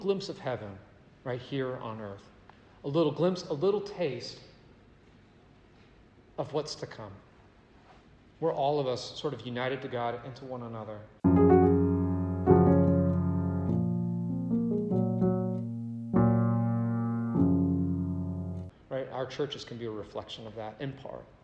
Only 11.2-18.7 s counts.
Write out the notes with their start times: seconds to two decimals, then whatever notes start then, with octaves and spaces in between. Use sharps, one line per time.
11.24 F#2 F3
11.36 G#4
11.50 F#4
11.62 G#4
12.46 F#2 C#3 F3 F#4
12.67 C#4
12.87 C#4
13.69 A#2 F3
14.29 C4
14.51 A#3
14.71 G#3
14.91 A#2 F#3
15.21 F#3
16.13 A#2 F#3
17.35 F#2 C#3 F3